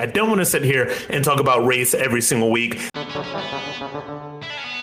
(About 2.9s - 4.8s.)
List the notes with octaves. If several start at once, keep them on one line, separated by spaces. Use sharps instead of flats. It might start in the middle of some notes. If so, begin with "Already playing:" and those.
D3 B3
C#4
D3 F#3
C#4
E3 G3
B3
C#3
D3
C#3
D3
D3
E4
D4
C#4
B3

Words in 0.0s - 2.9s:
I don't want to sit here and talk about race every single week.